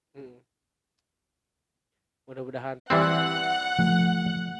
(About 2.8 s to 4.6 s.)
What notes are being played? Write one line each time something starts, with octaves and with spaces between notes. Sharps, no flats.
E3 G3 C4 F#5
F3 A3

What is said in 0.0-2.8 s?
Mm. Mudah-mudahan